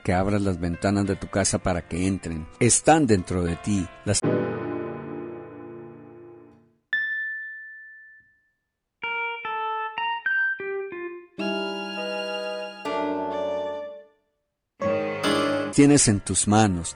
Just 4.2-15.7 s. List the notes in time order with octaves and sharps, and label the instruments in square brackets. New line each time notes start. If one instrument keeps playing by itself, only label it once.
[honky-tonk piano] F#2 A#2 D3 G3 B3 D#4
[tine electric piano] A6
[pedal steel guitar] A#4
A4
A#5
G6
G4
F4
[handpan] G3 D#4 E4 [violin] G#5 F6
[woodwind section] B4 D#5
[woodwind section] F#2 [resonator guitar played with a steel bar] A3 D4
[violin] D5
[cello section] G#2 D#3 [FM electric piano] C#5
[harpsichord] G#3 C#4 E4 [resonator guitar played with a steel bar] D4 G#4 D5